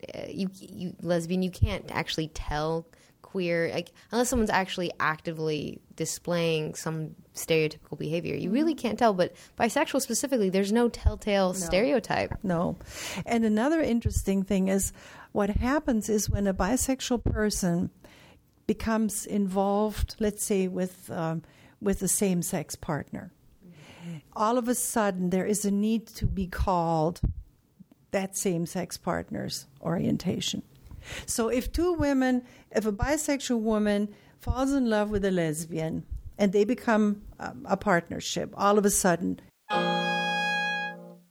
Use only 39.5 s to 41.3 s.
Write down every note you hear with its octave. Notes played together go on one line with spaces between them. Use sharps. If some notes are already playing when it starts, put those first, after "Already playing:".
A#2 F3 G#3 G#5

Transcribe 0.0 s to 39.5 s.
uh, you, you lesbian, you can't actually tell queer like unless someone's actually actively displaying some stereotypical behavior. You really can't tell. But bisexual specifically, there's no telltale stereotype. No. And another interesting thing is what happens is when a bisexual person becomes involved, let's say, with, um, with a same sex partner, all of a sudden there is a need to be called that same sex partner's orientation. So if two women, if a bisexual woman falls in love with a lesbian and they become um, a partnership, all of a sudden